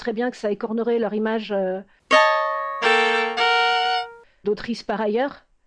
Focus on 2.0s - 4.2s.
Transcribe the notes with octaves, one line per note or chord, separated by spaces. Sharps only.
C#5 D#5 A5
A#3 A4 G5
A#4 F#5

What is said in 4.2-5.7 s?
d'autrice par ailleurs,